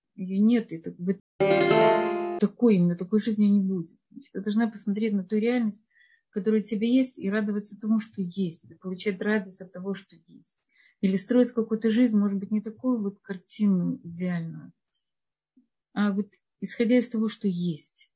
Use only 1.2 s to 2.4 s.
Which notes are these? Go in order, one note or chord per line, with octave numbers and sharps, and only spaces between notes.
G3
F4
F4
A3
G#3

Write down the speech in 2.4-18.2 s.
такой, именно такой жизни не будет. Значит, ты должна посмотреть на ту реальность, которая у тебя есть, и радоваться тому, что есть, и получать радость от того, что есть. Или строить какую-то жизнь, может быть, не такую вот картину идеальную, а вот исходя из того, что есть,